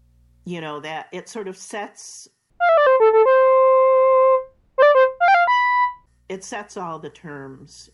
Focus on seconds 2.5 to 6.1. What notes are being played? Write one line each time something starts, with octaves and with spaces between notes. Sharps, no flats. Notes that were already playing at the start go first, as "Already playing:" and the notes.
F5
E5
D5
C5
A4
A4
C5
C5
D5
C5
F5
G5
F5
B5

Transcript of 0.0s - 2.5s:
you know that it sort of sets